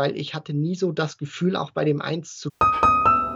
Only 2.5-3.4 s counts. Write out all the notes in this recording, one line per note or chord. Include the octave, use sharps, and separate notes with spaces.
D#6
D#6
E6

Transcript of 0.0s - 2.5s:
weil ich hatte nie so das Gefühl, auch bei dem 1 zu